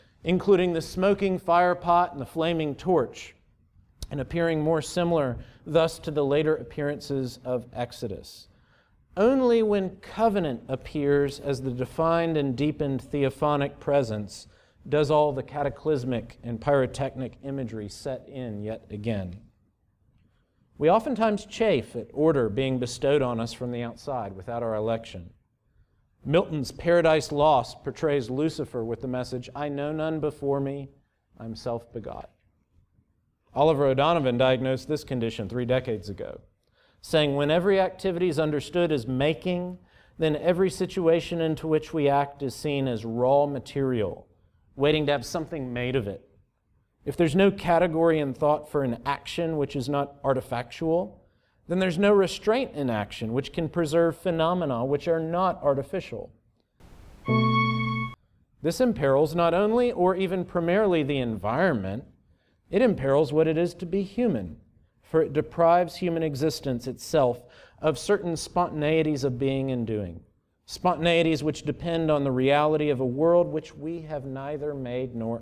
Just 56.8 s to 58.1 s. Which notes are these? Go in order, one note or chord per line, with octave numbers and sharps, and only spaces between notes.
B2 A3 C#6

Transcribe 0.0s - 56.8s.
including the smoking fire pot and the flaming torch, and appearing more similar thus to the later appearances of Exodus. Only when covenant appears as the defined and deepened theophanic presence does all the cataclysmic and pyrotechnic imagery set in yet again. We oftentimes chafe at order being bestowed on us from the outside without our election. Milton's Paradise Lost portrays Lucifer with the message, I know none before me, I'm self begot. Oliver O'Donovan diagnosed this condition three decades ago, saying, When every activity is understood as making, then every situation into which we act is seen as raw material, waiting to have something made of it. If there's no category in thought for an action which is not artifactual, then there's no restraint in action which can preserve phenomena which are not artificial.